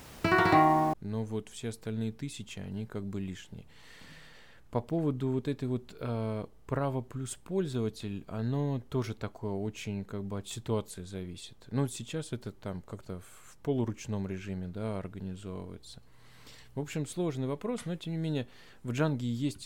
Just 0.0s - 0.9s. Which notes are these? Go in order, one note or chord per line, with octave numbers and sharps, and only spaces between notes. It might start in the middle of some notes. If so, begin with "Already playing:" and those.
E4
F#4
A#3
E4
D#3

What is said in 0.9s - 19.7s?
но вот все остальные тысячи, они как бы лишние. По поводу вот этой вот э, право плюс пользователь, оно тоже такое очень как бы от ситуации зависит. Ну, сейчас это там как-то в полуручном режиме, да, организовывается. В общем, сложный вопрос, но тем не менее в Django есть